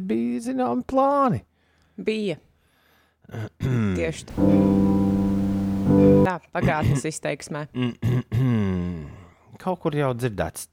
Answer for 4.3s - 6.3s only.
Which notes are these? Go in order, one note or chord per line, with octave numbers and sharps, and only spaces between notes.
G2 D#3 G3 C4
G2 D3 G3 B3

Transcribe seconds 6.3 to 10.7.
tā, pagātnes izteiksmē. Kaut kur jau dzirdēts